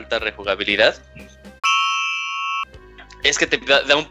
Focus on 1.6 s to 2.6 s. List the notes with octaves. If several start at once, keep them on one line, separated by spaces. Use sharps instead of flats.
C#6 E6 D7 E7 F7 G7